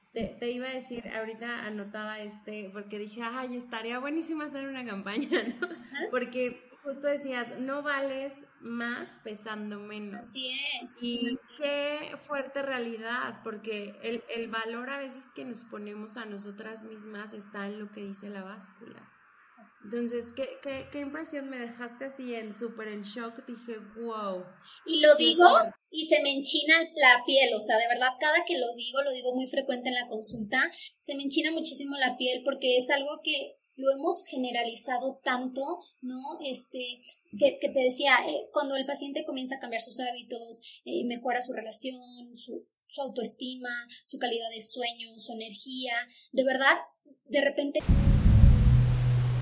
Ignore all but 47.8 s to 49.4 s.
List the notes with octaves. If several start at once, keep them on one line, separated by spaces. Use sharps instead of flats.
C#3
B2
A2
B2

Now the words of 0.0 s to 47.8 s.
Te, te, iba a decir, ahorita anotaba este, porque dije, ay, estaría buenísimo hacer una campaña, ¿no? Porque justo decías, no vales más pesando menos. Así es. Y qué fuerte realidad, porque el, el valor a veces que nos ponemos a nosotras mismas está en lo que dice la báscula. Entonces, ¿qué, qué, qué impresión me dejaste así en súper en shock? Dije, wow. Y lo digo y se me enchina la piel, o sea, de verdad, cada que lo digo, lo digo muy frecuente en la consulta, se me enchina muchísimo la piel porque es algo que lo hemos generalizado tanto, ¿no? Este, que, que te decía, eh, cuando el paciente comienza a cambiar sus hábitos, eh, mejora su relación, su, su autoestima, su calidad de sueño, su energía, de verdad, de repente